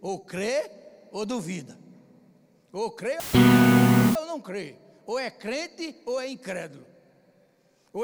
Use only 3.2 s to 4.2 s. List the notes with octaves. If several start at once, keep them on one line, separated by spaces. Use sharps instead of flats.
B2 G3 A#3 B3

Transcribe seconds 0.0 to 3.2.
ou crê ou duvida. Ou crê